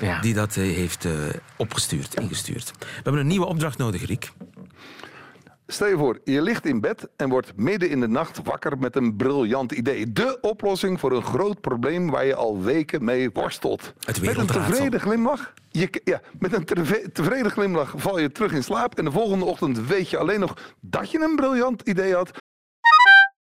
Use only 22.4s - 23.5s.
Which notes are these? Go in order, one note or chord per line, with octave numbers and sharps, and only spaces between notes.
A#5
D#6
B5
G5